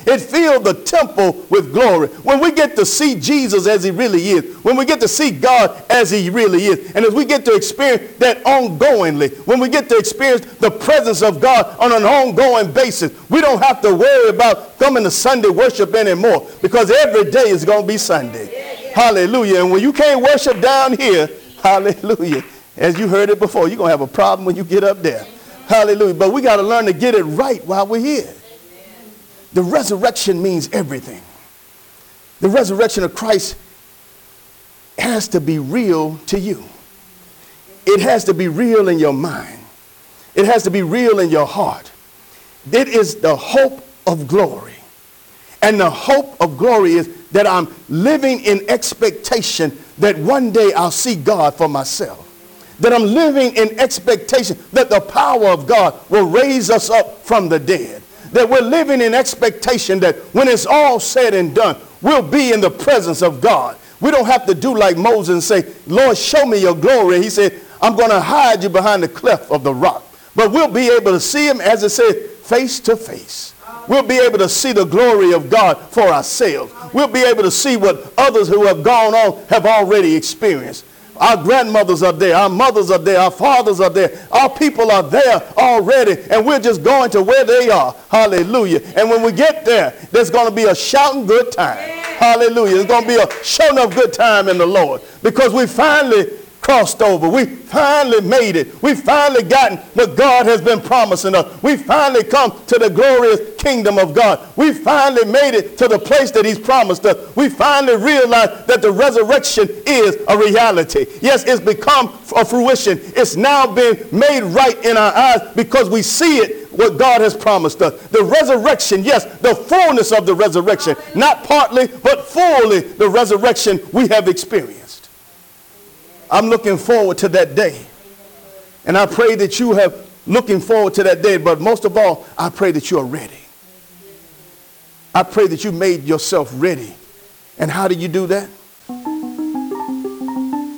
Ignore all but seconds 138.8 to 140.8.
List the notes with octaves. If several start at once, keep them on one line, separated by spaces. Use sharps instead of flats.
B3
D#4 A5
B3
D#4
C4 G#5
G4 A#5
A5
C4
G4
C4
A#5
C4
D4 A5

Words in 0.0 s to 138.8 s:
It filled the temple with glory. When we get to see Jesus as he really is, when we get to see God as he really is, and as we get to experience that ongoingly, when we get to experience the presence of God on an ongoing basis, we don't have to worry about coming to Sunday worship anymore because every day is going to be Sunday. Yeah, yeah. Hallelujah. And when you can't worship down here, hallelujah, as you heard it before, you're going to have a problem when you get up there. Hallelujah. But we got to learn to get it right while we're here. The resurrection means everything. The resurrection of Christ has to be real to you. It has to be real in your mind. It has to be real in your heart. It is the hope of glory. And the hope of glory is that I'm living in expectation that one day I'll see God for myself that I'm living in expectation that the power of God will raise us up from the dead. That we're living in expectation that when it's all said and done, we'll be in the presence of God. We don't have to do like Moses and say, Lord, show me your glory. He said, I'm going to hide you behind the cleft of the rock. But we'll be able to see him, as it said, face to face. We'll be able to see the glory of God for ourselves. We'll be able to see what others who have gone on have already experienced. Our grandmothers are there. Our mothers are there. Our fathers are there. Our people are there already. And we're just going to where they are. Hallelujah. And when we get there, there's going to be a shouting good time. Hallelujah. It's going to be a showing of good time in the Lord. Because we finally crossed over. We finally made it. We finally gotten what God has been promising us. We finally come to the glorious kingdom of God. We finally made it to the place that he's promised us. We finally realized that the resurrection is a reality. Yes, it's become a fruition. It's now been made right in our eyes because we see it what God has promised us. The resurrection, yes, the fullness of the resurrection, not partly, but fully the resurrection we have experienced. I'm looking forward to that day. And I pray that you have looking forward to that day, but most of all, I pray that you are ready. I pray that you made yourself ready. And how do you do that?